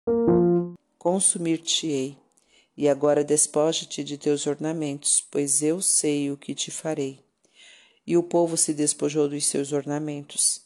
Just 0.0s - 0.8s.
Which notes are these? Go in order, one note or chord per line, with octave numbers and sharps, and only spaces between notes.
A#3
F3